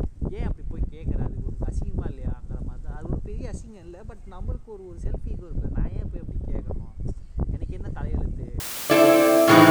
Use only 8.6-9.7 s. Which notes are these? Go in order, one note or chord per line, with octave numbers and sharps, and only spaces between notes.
C4 E4 A4 D5
A2 E3 G#3 C4 D#4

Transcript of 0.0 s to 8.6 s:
ஏன் அப்படி போய் கேட்குற அது ஒரு அசிங்கமாக இல்லையாங்கிற மாதிரி தான். அது ஒரு பெரிய அசிங்கம் இல்லை பட் நம்மளுக்கு ஒரு ஒரு செல்ஃப் ஈகோ இருக்குது நான் ஏன் போய் அப்படி கேட்கணும்? எனக்கு என்ன தலையெழுத்து?